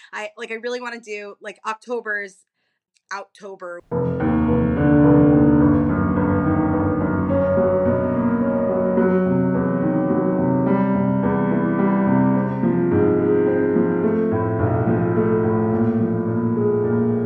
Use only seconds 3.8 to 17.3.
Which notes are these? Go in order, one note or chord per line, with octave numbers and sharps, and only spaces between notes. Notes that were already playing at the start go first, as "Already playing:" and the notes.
F1
D#2
F1
D3
F1
D#2
G1
F#2
G1
D#3
G1
F#2
C#4
F#3
B2
A#3
C#4
F#3
F#3
C3
E2
D#3
F#3
C3
G3
C3
E2
E3
G3
C3
C4
F3
G#2
G#3
C4
F3
A3
A2
B1
F3
A3
A2
A#2
F3
A#2
G#3
A#2